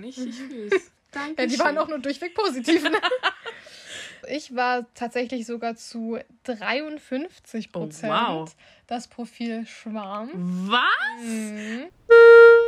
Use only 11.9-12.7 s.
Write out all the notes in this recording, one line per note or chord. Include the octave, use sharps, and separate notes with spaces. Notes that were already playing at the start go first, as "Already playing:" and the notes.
A#4